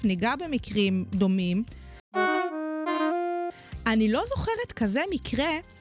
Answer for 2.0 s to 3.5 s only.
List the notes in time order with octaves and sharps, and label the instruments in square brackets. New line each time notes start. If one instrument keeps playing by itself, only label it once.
[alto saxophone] G#3 [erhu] F#4
[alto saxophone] D#4
F4
D#4
[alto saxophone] D#4 [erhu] F4
[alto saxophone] D#4
F4